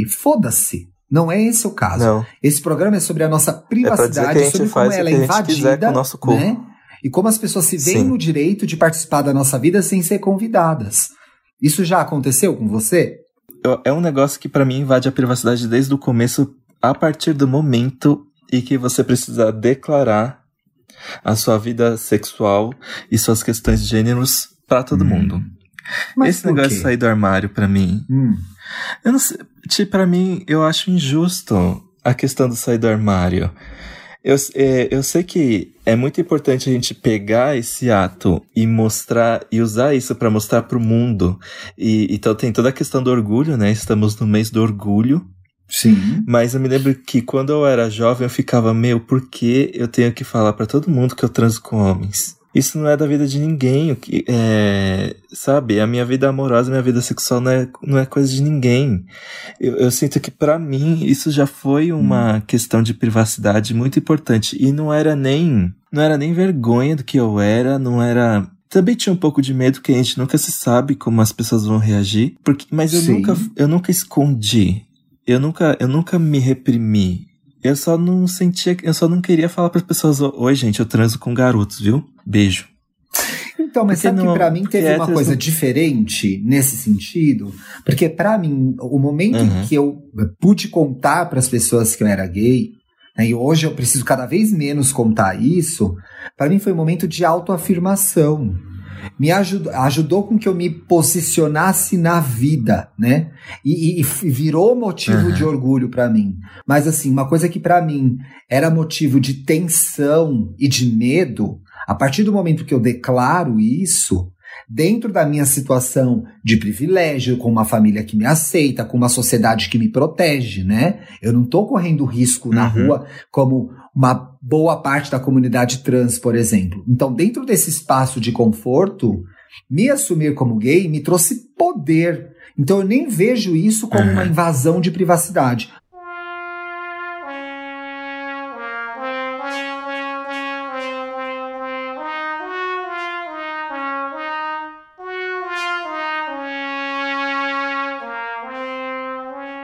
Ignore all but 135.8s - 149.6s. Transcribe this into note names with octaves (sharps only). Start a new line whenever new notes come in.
F4
C#4
A#3
C4
C#4
C#4
C#4
C4
C4
C4
D#4
F#4
F4
D#4
C#4
D#4
F#4
F4
D#4
C#4
A#3
C4
C#4